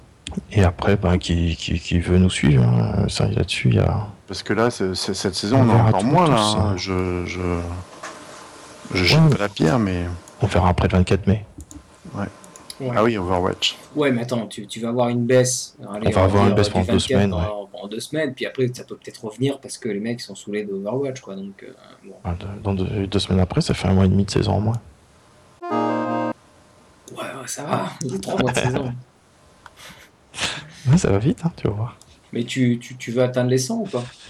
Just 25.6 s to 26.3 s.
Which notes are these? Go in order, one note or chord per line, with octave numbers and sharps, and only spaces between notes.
F4
A#2 A#3 D#4 G#4
C5
A#2 A#3 D#4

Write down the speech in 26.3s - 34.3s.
Ouais, ouais, ça va. Il y a trois mois de saison. Ouais, ça va vite, hein, tu vas voir. Mais tu, tu, tu veux atteindre les 100 ou pas?